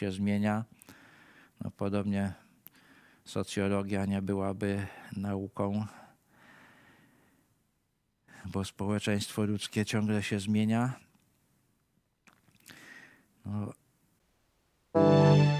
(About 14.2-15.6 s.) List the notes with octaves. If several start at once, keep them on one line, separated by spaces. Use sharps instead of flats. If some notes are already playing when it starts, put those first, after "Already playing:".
G2 D3 E3 A5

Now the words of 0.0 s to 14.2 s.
się zmienia. No, podobnie socjologia nie byłaby nauką, bo społeczeństwo ludzkie ciągle się zmienia. No,